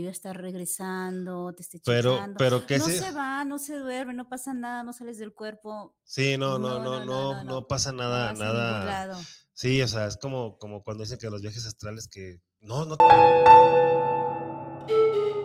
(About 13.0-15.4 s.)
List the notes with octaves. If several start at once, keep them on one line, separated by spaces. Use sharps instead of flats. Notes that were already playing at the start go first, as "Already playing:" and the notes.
Already playing: B4 A5
G#5
A5
A4
G#4